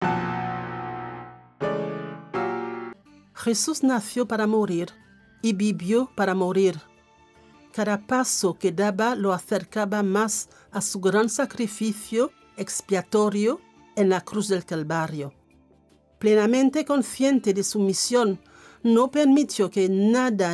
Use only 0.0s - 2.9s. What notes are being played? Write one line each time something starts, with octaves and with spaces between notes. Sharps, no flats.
B1 F2 A#2 F#5 A5
C#3 E3 G#3 A3 D5
A#2 F#3 F#4 G4 F5 E6